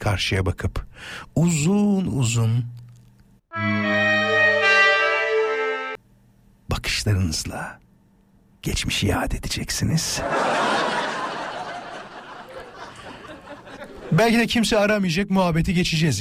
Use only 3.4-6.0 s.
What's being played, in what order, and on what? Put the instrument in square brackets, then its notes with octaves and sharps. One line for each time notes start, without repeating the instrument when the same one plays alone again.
[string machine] G#2 C#6 [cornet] E4
[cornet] D#5 [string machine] G5 A#6
[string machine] A4 D5
[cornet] G4
[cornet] E4 [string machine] A4
[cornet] C4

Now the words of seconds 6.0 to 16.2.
bakışlarınızla geçmişi yad edeceksiniz. Belki de kimse aramayacak muhabbeti geçeceğiz.